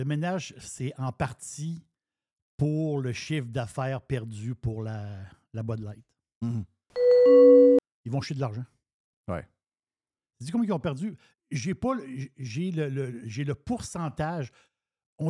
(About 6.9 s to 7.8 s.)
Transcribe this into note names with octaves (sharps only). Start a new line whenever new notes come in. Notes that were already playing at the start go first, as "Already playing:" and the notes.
B4
B4
C#4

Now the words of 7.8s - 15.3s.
Ils vont chier de l'argent. Ouais. Dis combien ils ont perdu? J'ai pas le- j'ai le, le- j'ai le pourcentage. On